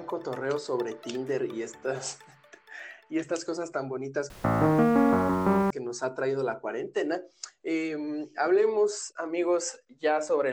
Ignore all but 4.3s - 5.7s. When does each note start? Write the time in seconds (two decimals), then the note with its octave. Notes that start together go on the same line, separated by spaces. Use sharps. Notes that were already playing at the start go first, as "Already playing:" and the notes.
4.44 A1
4.61 D#3
4.79 A#3
4.96 C#4
5.12 F#2
5.29 F#2
5.46 G3